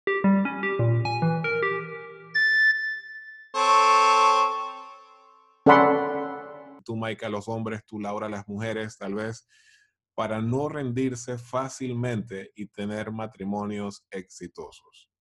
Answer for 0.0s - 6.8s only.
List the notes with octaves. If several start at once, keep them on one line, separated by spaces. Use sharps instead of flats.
G4
G3
C#4
G4
A#2
G#5
E3
A#4
G4
A6
C4 A4 C#5
C#4 A4 D5 F#5 B5 C6